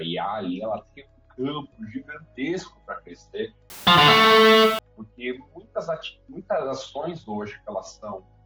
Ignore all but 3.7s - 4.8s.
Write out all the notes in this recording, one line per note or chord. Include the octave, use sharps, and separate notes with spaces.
F3
D3
A3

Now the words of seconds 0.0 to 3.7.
A IA ali, ela tem um campo gigantesco para crescer,